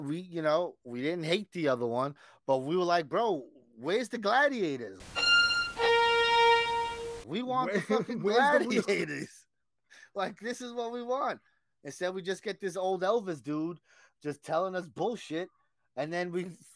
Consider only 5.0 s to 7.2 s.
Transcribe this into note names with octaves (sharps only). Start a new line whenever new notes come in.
F6
A#4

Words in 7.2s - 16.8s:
We want Where, the fucking gladiators. like, this is what we want. Instead, we just get this old Elvis dude just telling us bullshit and then we